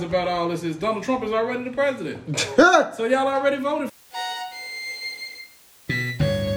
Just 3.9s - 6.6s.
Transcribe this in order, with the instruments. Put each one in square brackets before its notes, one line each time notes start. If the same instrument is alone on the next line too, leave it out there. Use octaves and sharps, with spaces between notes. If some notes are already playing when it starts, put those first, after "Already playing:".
[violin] F#5 A#5
C7
[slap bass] B2 [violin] B6
[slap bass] G1 D2 A2 [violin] C#5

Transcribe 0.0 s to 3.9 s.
about all this is Donald Trump is already the president. so y'all already voted